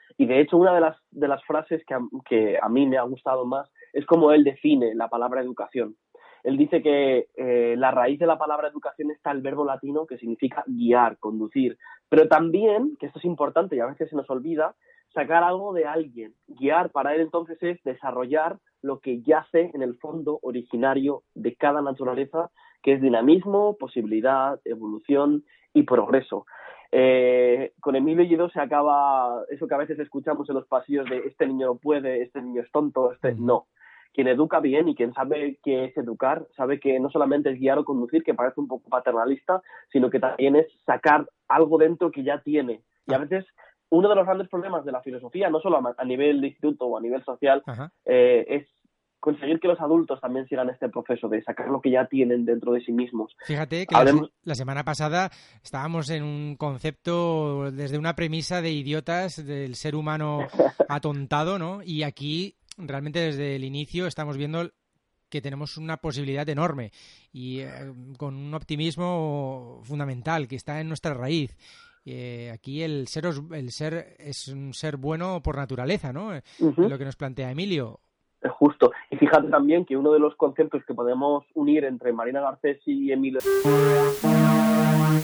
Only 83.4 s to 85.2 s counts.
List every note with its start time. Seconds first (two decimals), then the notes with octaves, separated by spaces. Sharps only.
83.45 G4
83.65 D3 G#4
84.24 D#3 A3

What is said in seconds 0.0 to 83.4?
Y de hecho, una de las, de las frases que a, que a mí me ha gustado más es como él define la palabra educación. Él dice que eh, la raíz de la palabra educación está el verbo latino que significa guiar, conducir, pero también, que esto es importante y a veces se nos olvida, sacar algo de alguien. Guiar para él entonces es desarrollar lo que yace en el fondo originario de cada naturaleza, que es dinamismo, posibilidad, evolución y progreso. Eh, con Emilio Lledó se acaba eso que a veces escuchamos en los pasillos de este niño no puede, este niño es tonto, este no quien educa bien y quien sabe qué es educar, sabe que no solamente es guiar o conducir, que parece un poco paternalista, sino que también es sacar algo dentro que ya tiene. Y a veces uno de los grandes problemas de la filosofía, no solo a, nivel de instituto o a nivel social, eh, es conseguir que los adultos también sigan este proceso de sacar lo que ya tienen dentro de sí mismos. Fíjate que la, la, semana pasada estábamos en un concepto desde una premisa de idiotas del ser humano atontado, ¿no? Y aquí realmente desde el inicio estamos viendo que tenemos una posibilidad enorme y eh, con un optimismo fundamental que está en nuestra raíz. Eh, aquí el ser, el ser es un ser bueno por naturaleza, ¿no? Lo que nos plantea Emilio. Justo. Fíjate también que uno de los conceptos que podemos unir entre Marina Garcés y Emilio